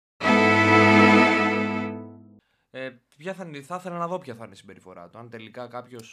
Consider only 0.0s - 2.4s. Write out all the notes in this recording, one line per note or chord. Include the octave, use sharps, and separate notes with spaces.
G#2 B3 E4 A4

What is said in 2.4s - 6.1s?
Ε, ποια θα, είναι- θα ήθελα να δω ποια θα είναι η συμπεριφορά του. Αν τελικά κάποιο.